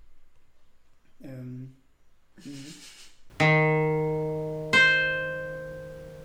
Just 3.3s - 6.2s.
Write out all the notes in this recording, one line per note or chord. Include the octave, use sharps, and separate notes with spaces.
D#3
C5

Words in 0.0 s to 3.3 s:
Ähm, mhm.